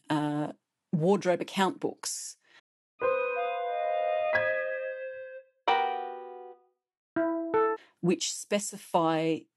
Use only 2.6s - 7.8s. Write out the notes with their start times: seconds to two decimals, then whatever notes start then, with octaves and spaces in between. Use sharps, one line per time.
3.01 B4 C5 D#6
3.35 F5
3.70 D#5
4.33 C5 G#6 B6
5.68 B3 F#4 G4 A#4 F#5
7.16 E4
7.54 A4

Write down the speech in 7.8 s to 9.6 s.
which specify